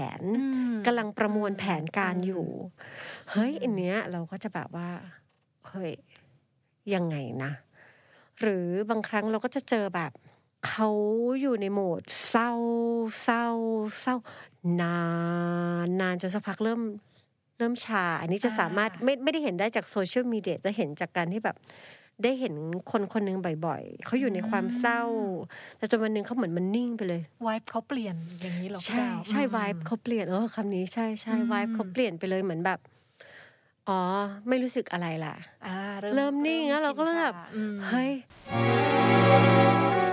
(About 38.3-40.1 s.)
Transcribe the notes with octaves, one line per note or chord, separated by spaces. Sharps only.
A#2 F#3 A#3 C#4 G4 C#5
B3
D4
E4
E4
F#4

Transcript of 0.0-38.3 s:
นอืมกำลังประมวลแผนการอยู่เฮ้ยอันเนี้ยเราก็จะแบบว่าเฮ้ยยังไงนะหรือบางครั้งเราก็จะเจอแบบเขาอยู่ในโหมดเศร้าเศร้าเศร้านานนานจนสักพักเริ่มเริ่มชา อันนี้จะสามารถไม่ไม่ได้เห็นได้จากโซเชียลมีเดียจะเห็นจากการที่แบบได้เห็นคนคนหนึงบ่อยๆ เขาอยู่ในความเศร้าแต่จนวันหนึ่งเขาเหมือนมันนิ่งไปเลยวายเขาเปลี่ยนอย่างนี้เหรอพี่ใช่ดาวใช่อืมวายเขาเปลี่ยนเออคำนี้ใช่ใช่อืมวายเขาเปลี่ยนไปเลยเหมือนแบบอ๋อไม่รู้สึกอะไรล่ะอ่าเริ่มนิ่งแล้วเราก็เริ่มแบบชินชาอืมเฮ้ย